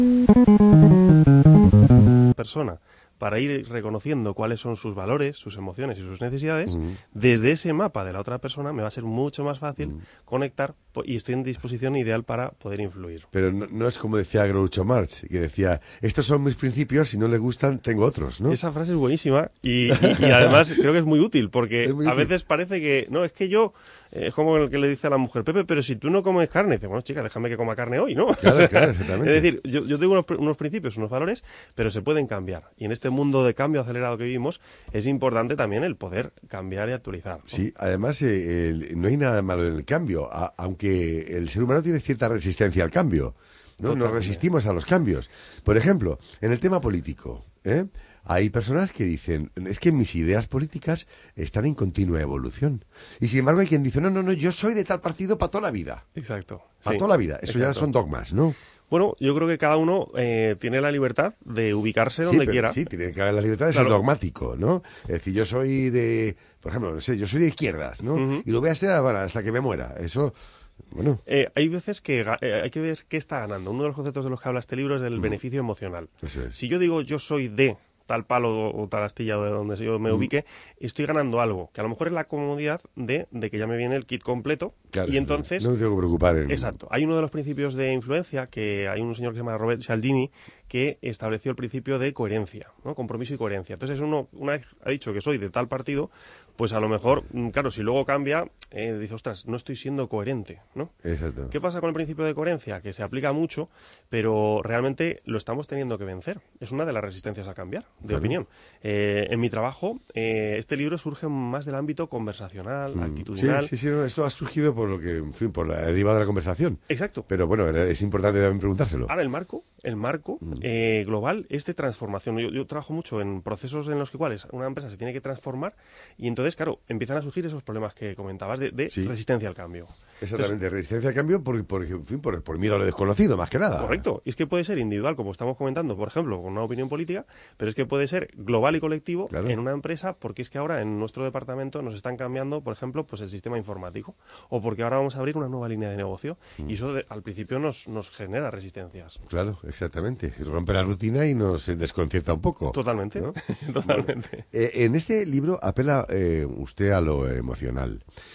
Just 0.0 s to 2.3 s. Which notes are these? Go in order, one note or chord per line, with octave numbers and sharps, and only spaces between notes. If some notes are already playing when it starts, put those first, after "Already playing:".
Already playing: B3
G#3
B3
G#3
G#3
D#3
G#3
F#3
D#3
C#3
D#3
G#3
F#2
G#2
C#3
B2
G#2
B2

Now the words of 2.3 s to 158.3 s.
persona para ir reconociendo cuáles son sus valores, sus emociones y sus necesidades, desde ese mapa de la otra persona me va a ser mucho más fácil conectar y estoy en disposición ideal para poder influir. Pero no, no es como decía Groucho Marx, que decía, estos son mis principios, si no le gustan, tengo otros, ¿no? Esa frase es buenísima y, y- y además creo que es muy útil porque muy a útil. veces parece que, no, es que yo, es como el que le dice a la mujer, Pepe, pero si tú no comes carne, dice, bueno, chica, déjame que coma carne hoy, ¿no? Claro, claro, exactamente. es decir, yo, yo tengo unos, unos principios, unos valores, pero se pueden cambiar. Y en este mundo de cambio acelerado que vivimos, es importante también el poder cambiar y actualizar. ¿no? Sí, además eh, el- no hay nada malo en el cambio, a- aunque el ser humano tiene cierta resistencia al cambio. ¿no? Nos resistimos a los cambios. Por ejemplo, en el tema político, ¿eh? Hay personas que dicen, es que mis ideas políticas están en continua evolución. Y sin embargo hay quien dice, no, no, no, yo soy de tal partido para toda la vida. Exacto. Para sí, toda la vida. Eso ya son dogmas, ¿no? Bueno, yo creo que cada uno eh, tiene la libertad de ubicarse Sí, donde pero quiera. Sí, tiene que haber la libertad de Claro. ser dogmático, ¿no? Es decir, yo soy de, por ejemplo, no sé, yo soy de izquierdas, ¿no? Y lo voy a ser hasta que me muera. Eso, Bueno, Eh, hay veces que eh, hay que ver qué está ganando. Uno de los conceptos de los que habla este libro es del beneficio emocional. Es. Si yo digo yo soy de tal palo o tal astilla o de donde yo me Mm. ubique, estoy ganando algo, que a lo mejor es la comodidad de, de que ya me viene el kit completo Claro, y entonces... no me tengo que preocupar en- Exacto. Hay uno de los principios de influencia que hay un señor que se llama Robert Cialdini que estableció el principio de coherencia, ¿no? compromiso y coherencia. Entonces uno una vez ha dicho que soy de tal partido, pues a lo mejor, mm, claro, si luego cambia, eh, dice, ostras, no estoy siendo coherente, ¿no? Exacto. ¿Qué pasa con el principio de coherencia? Que se aplica mucho, pero realmente lo estamos teniendo que vencer. Es una de las resistencias a cambiar, de Claro. opinión. Eh, en mi trabajo, eh, este libro surge más del ámbito conversacional, Mm. Sí, actitudinal. sí, sí, no, esto ha surgido por lo que, en fin, por la deriva de la conversación. Exacto. Pero bueno, es importante también preguntárselo. Ahora el marco, el marco Mm. eh, global es de transformación. Yo, yo trabajo mucho en procesos en los que cuales una empresa se tiene que transformar y entonces, claro, empiezan a surgir esos problemas que comentabas de, de Sí. resistencia al cambio. Exactamente, resistencia al cambio por, por, en fin, por, por miedo a lo desconocido, más que nada. Correcto. Y es que puede ser individual, como estamos comentando, por ejemplo, con una opinión política, pero es que puede ser global y colectivo en una empresa, porque es que ahora en nuestro departamento nos están cambiando, por ejemplo, pues el sistema informático, o porque ahora vamos a abrir una nueva línea de negocio, Mm. y eso de- al principio nos, nos genera resistencias. Claro, exactamente. Rompe la rutina y nos desconcierta un poco. Totalmente, ¿no? totalmente. Eh, en este libro apela eh, usted a lo emocional.